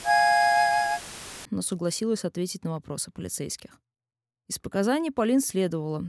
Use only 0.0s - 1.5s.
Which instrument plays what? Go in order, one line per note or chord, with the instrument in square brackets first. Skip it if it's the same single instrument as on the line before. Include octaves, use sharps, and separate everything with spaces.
[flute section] F5 G#5 G#6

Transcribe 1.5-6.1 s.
но согласилась ответить на вопросы полицейских. Из показаний Полин следовало,